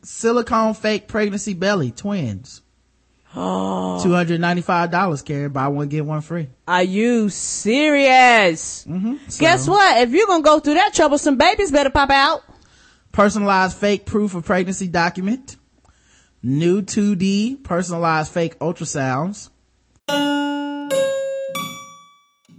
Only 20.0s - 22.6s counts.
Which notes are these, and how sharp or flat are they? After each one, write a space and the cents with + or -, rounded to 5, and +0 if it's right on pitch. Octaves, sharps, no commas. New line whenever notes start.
D4 -35
C#5 -40
D6 -40